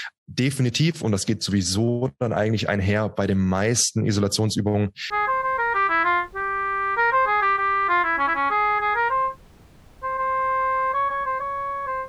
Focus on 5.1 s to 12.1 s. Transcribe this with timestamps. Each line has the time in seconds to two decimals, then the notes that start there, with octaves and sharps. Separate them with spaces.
5.12 G#4
5.28 C5
5.43 C5
5.58 A#4
5.75 G4
5.89 E4
6.04 F4
6.35 G4
6.97 A#4
7.12 C5
7.27 G#4
7.42 G4
7.58 G4
7.89 F4
8.04 E4
8.19 C#4
8.27 E4
8.35 C#4
8.50 G#4
8.80 G#4
8.96 A#4
9.10 C5
10.03 C5
10.18 C5
10.94 C#5
11.10 C#5
11.25 C5
11.40 C#5
11.87 C5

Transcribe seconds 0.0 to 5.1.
Definitiv, und das geht sowieso dann eigentlich einher bei den meisten Isolationsübungen